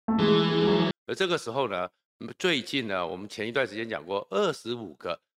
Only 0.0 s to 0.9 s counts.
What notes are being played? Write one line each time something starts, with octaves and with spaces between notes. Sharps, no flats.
A3
E3 G#3
G#3
G#3
F#3